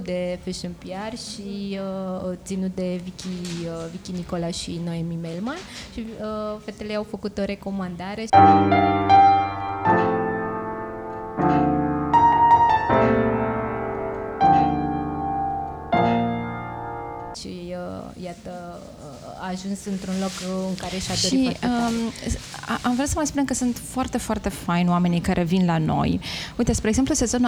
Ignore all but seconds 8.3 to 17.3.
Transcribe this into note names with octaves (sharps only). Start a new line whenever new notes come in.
G2 D#3 G3 G5
F5
G5
A2 F3 A3 C4 A5
D#2 D3 F3 C4
A#5
A#5
A#5
A5
C2 A#2 A3 C4
D#2 D3 F3 G5
A#2 F3 A#3 F5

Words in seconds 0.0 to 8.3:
de Fashion PR și uh, ținut de Vicky, uh, Vicky Nicola și Noemi Melman și uh, fetele au făcut o recomandare